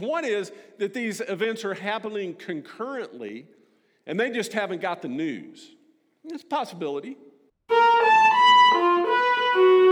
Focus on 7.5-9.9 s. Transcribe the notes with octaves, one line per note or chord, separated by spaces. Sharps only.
A#4
A5
B5
F4
B4
F#4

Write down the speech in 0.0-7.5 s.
One is that these events are happening concurrently and they just haven't got the news. It's a possibility.